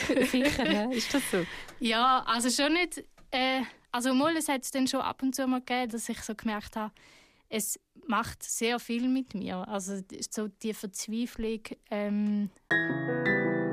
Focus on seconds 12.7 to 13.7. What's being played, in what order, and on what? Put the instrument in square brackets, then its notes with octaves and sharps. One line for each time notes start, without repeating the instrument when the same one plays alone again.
[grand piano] E3 G#6 A#6
C#3
B3
G3 A6 B6
E3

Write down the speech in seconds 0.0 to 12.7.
Sicher, ja? ist das so? Ja, also schon nicht äh, also mal, es hat es dann schon ab und zu mal gegeben, dass ich so gemerkt habe, es macht sehr viel mit mir. Also so die Verzweiflung ähm,